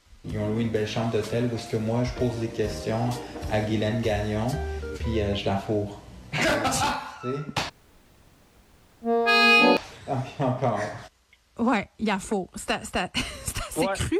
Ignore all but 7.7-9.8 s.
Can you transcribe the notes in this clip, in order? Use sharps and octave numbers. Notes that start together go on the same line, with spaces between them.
A#3
G#4
F#3 B3 D4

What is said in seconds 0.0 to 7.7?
Ils ont loué une belle chambre d'hôtel parce que moi, je pose des questions à Guylaine Gagnon, puis je la fourre. tu sais?